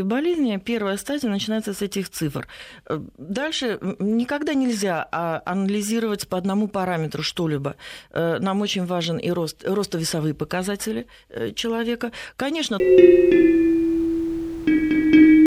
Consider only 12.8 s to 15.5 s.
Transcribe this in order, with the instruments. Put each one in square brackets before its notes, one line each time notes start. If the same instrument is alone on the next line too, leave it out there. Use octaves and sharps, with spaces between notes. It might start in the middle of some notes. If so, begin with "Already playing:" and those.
Already playing: [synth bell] F#4 C5
F4
E4
D#4
D#4
D#4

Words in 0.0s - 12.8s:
болезни первая стадия начинается с этих цифр. Э, дальше никогда нельзя а, анализировать по одному параметру что-либо. Э, нам очень важен и рост, ростовесовые показатели человека. Конечно,